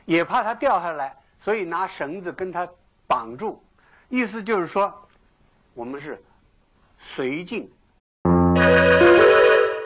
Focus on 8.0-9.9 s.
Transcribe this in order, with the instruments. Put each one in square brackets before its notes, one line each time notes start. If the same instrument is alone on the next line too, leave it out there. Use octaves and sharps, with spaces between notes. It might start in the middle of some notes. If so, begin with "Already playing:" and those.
[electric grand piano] F2
[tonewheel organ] B4 C#5 D#5
[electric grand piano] F4
G4 A4 E6